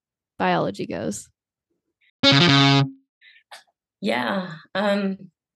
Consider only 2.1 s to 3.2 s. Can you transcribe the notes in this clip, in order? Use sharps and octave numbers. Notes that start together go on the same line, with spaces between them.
C#4
C#3
F3
C#3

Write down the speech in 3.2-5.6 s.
Yeah. Um,